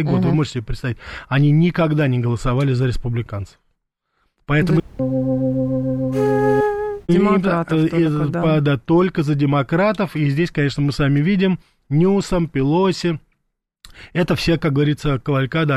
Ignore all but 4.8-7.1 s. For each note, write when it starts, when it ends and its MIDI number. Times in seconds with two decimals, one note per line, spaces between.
4.99 6.60 48
4.99 6.60 60
6.14 6.93 68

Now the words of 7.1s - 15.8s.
за демократов именно, только, и, да. да, только за демократов. И здесь, конечно, мы сами видим Ньюсом, Пелоси. Это все, как говорится, кавалькада,